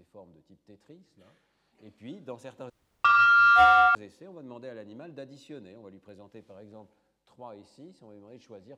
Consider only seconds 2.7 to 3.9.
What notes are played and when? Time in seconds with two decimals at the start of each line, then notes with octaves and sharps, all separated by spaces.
3.04 D6 F6
3.57 F#5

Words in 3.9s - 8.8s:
essais, on va demander à l'animal d'additionner. On va lui présenter par exemple 3 et 6, on va lui demander de choisir